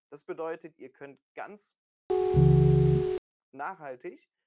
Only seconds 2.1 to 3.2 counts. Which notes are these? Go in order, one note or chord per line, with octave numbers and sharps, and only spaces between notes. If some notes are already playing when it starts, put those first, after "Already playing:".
Already playing: F#4 G#4
C#2 C#3 E3